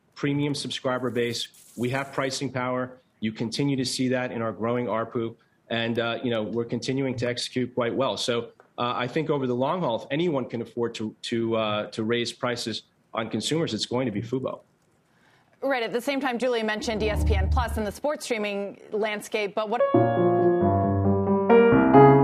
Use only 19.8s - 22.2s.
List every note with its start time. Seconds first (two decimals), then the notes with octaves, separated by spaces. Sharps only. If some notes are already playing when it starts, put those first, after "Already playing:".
Already playing: C#5
19.94 A#2
20.17 F3
20.39 F3
20.61 G2
20.83 G2
21.04 G3
21.27 G3
21.49 A#3 A#4
21.72 C2
21.94 C#3 G#4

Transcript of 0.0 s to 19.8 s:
premium subscriber base. We have pricing power. You continue to see that in our growing ARPU. And, uh, you know, we're continuing to execute quite well. So uh, I think over the long haul, if anyone can afford to, to, uh, to raise prices on consumers, it's going to be Fubo. Right. At the same time, Julia mentioned ESPN Plus in the sports streaming landscape, but what